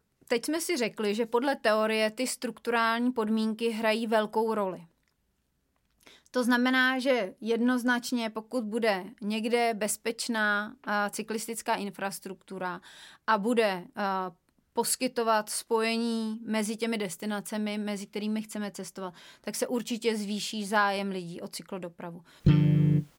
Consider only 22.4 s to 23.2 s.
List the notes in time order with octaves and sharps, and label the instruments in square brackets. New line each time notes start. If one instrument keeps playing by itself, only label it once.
[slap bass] G2 D3 F3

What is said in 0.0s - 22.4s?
teď jsme si řekli, že podle teorie ty strukturální podmínky hrají velkou roli. To znamená, že jednoznačně, pokud bude někde bezpečná cyklistická infrastruktura a bude poskytovat spojení mezi těmi destinacemi, mezi kterými chceme cestovat, tak se určitě zvýší zájem lidí o cyklodopravu.